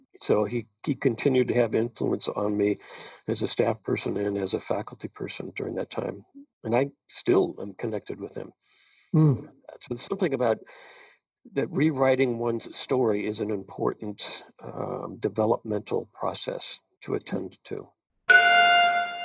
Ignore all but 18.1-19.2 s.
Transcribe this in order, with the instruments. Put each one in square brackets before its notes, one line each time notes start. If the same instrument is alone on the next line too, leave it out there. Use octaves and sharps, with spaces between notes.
[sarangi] F5 [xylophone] F#6